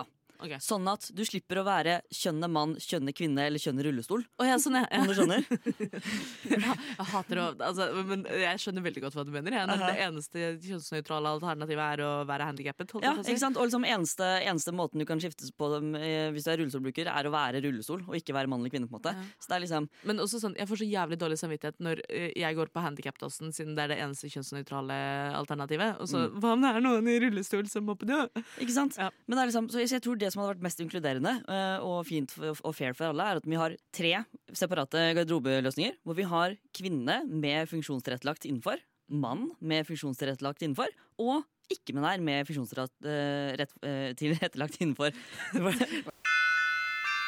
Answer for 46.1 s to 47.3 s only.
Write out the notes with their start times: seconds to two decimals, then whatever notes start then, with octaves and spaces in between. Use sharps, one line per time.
46.25 E6 F#6 A6 C7 D#7 E7
46.58 A6
47.04 D6 G6 A6 C7 D7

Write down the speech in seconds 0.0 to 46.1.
Ja. Ok. Sånn at du slipper å være kjønnet mann, kjønnet kvinne eller kjønnet rullestol. Oh, ja, sånn, ja. Om du skjønner? Jeg hater å altså, Men jeg skjønner veldig godt hva du mener. Jeg, det eneste kjønnsnøytrale alternativet er å være handikappet. Ja, jeg si. ikke sant? Og liksom eneste, eneste måten du kan skiftes på dem eh, hvis du er rullestolbruker, er å være rullestol og ikke være mann eller kvinne. på en måte. Ja. Så det er liksom Men også sånn, jeg får så jævlig dårlig samvittighet når eh, jeg går på handikapdassen, siden det er det eneste kjønnsnøytrale alternativet. Og så hva om det er noen i rullestol som må på do? Ikke sant? Ja. Men det er liksom, så jeg tror det som hadde vært mest inkluderende eh, og fint og fair for alle, er at vi har tre separate garderobeløsninger. Hvor vi har kvinne med funksjonstilrettelagt innenfor, mann med funksjonstilrettelagt innenfor, og ikke-binær med funksjonstilrettelagt innenfor.